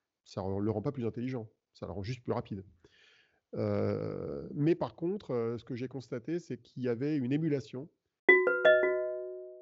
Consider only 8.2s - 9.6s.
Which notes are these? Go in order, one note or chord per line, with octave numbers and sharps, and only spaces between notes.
F#4
B4
B4 D#5
F#4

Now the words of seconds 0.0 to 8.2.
ça ne le rend pas plus intelligent, ça le rend juste plus rapide. Euh, mais par contre, euh, ce que j'ai constaté, c'est qu'il y avait une émulation